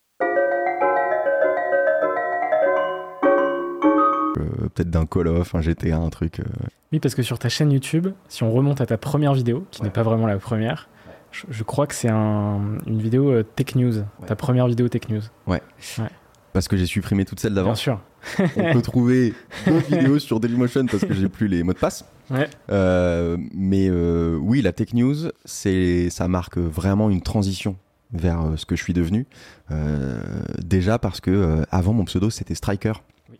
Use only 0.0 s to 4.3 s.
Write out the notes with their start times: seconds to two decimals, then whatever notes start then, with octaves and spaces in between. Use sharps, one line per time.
0.20 F4 G#4 C5 F5
0.36 C#5
0.52 F5
0.66 F#5
0.81 F#4 A#4 C#5 G#5
0.96 F5
1.11 D#5
1.26 C#5
1.41 F#4 C5 D#5
1.57 F5
1.72 C#5
1.87 D#5
2.02 F#4 A#4 C#5 D#5
2.16 F5
2.32 F5
2.42 F#5
2.52 D#5
2.62 F#4 C#5
2.77 C6
3.22 C#4 F4 G#4 C#5 C#6
3.38 C6
3.82 D#4 G#4 C#5 C#6
3.98 D#6
4.13 C#6